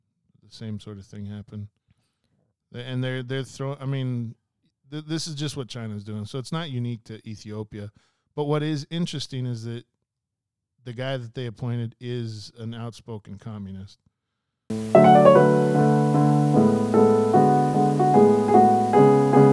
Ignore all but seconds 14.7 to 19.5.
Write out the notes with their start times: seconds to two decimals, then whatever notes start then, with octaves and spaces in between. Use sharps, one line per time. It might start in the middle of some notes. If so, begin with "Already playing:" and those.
Already playing: A2
14.95 D3 F#3 A3 E5
15.04 F#5
15.15 D5
15.25 C#5
15.35 D3 F#3 A3 B4
15.75 D3 A3
16.14 D3 A3
16.54 A2 G#3 B3
16.94 A2 G#3 B3 A4
17.33 D3 G#3 B3 F#4
17.73 D3 G#3 B3
17.99 F#4
18.14 A2 G#3 B3 G#4
18.48 G#4
18.53 A2 G#3 B3 F#4
18.93 C#3 G#3 B3 G#4
19.33 C#3 G#3 B3 G#4